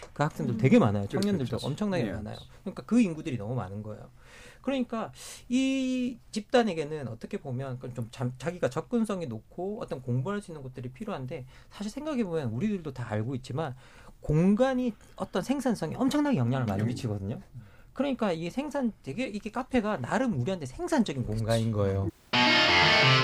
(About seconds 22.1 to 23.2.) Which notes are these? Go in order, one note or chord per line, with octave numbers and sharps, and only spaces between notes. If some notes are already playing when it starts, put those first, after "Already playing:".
B2
D#4 F4
F2
D#3 A3
C3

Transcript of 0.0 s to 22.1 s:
그 학생들 되게 많아요. 청년들도 그렇죠. 엄청나게 예. 많아요. 그러니까 그 인구들이 너무 많은 거예요. 그러니까 이 집단에게는 어떻게 보면 그좀 자, 자기가 접근성이 높고 어떤 공부할 수 있는 것들이 필요한데 사실 생각해 보면 우리들도 다 알고 있지만 공간이 어떤 생산성에 엄청나게 영향을 많이 미치거든요. 그러니까 이 생산 되게 이게 카페가 나름 우리한테 생산적인 공간인 거예요.